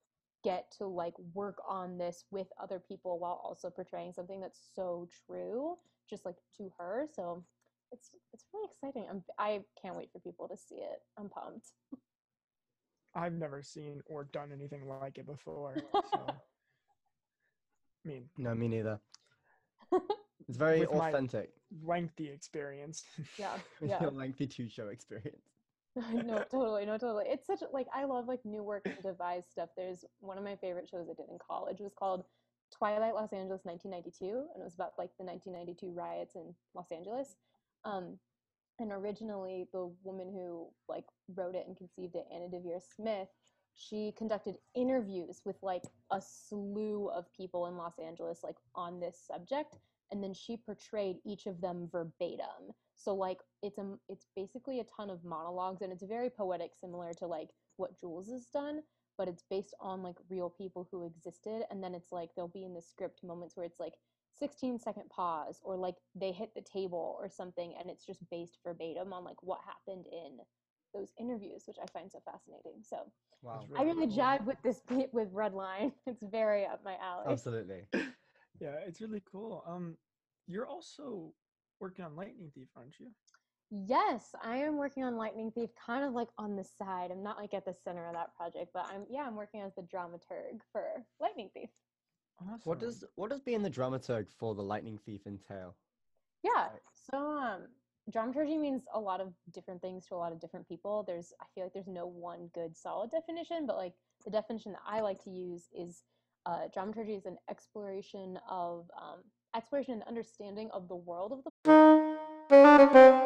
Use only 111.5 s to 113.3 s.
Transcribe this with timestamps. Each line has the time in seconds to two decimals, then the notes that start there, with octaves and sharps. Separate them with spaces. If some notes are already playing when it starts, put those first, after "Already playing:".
111.67 D#4
112.52 C#4
112.65 D4
112.78 C#4
112.95 C4